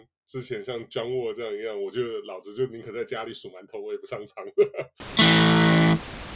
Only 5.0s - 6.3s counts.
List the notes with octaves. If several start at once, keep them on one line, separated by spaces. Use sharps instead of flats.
E3 A3